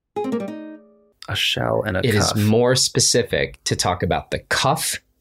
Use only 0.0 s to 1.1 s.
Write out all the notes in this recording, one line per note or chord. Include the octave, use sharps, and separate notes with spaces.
G#4
C4
A#3
G3
D#4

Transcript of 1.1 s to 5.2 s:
a shell and a It is cuff. more specific to talk about the cuff,